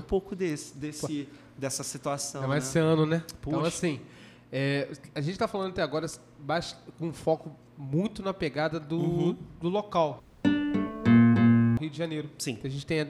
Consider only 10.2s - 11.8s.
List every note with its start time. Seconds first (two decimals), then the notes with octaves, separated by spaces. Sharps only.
10.45 D4
10.74 A3
11.05 A#2
11.36 A#2